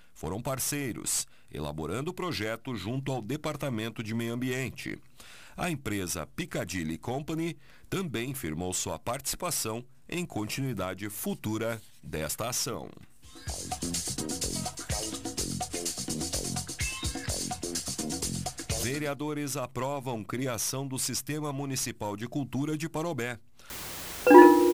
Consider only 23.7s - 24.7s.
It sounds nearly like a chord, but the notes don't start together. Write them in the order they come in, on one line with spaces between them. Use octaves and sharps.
B4 D4 F4 D#4 A#4